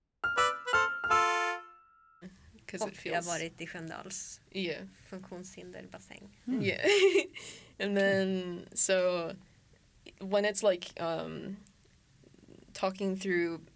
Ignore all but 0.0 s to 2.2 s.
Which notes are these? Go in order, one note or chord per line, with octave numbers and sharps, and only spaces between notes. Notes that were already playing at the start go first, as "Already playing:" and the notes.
F6
B4 D5 E6
B4
A4 C5 F6
F6
F4 A4 E6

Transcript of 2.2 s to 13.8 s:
Because Och it jag har feels. varit i Sköndals Yeah. funktionshinderbassäng. Yeah. and then so when it's like um, talking through